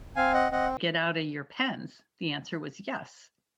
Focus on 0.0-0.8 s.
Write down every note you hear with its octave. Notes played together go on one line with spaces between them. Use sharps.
C4 F5 G#5
D#5 F#5
C4 D#5 F#5